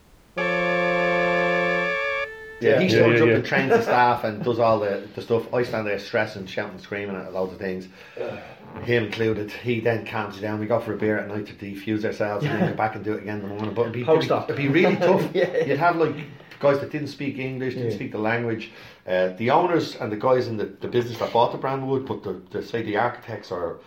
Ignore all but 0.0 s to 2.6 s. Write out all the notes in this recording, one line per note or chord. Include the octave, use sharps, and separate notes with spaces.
F3 A4 C#5 D6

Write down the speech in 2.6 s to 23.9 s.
yeah, he Yeah, turns yeah, up yeah. and trains the staff and does all the, the stuff. I stand there stressing, shouting, screaming at loads of things. Him included. He then calms you down. We go for a beer at night to defuse ourselves and then go back and do it again in the morning. But it'd be, it'd be, it'd be really tough. Yeah. You'd have like guys that didn't speak English, didn't Yeah. speak the language. Uh, the owners and the guys in the, the business that bought the brand would, but the, the say the architects or